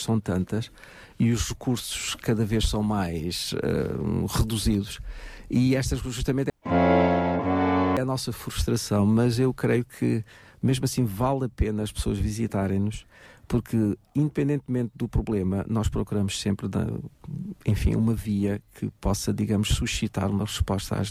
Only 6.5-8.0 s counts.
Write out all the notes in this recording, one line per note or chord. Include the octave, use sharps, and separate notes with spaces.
F2 C#4 E4 A4 C#5 F5
F#2 A#3 C#4 F#4 A4 D5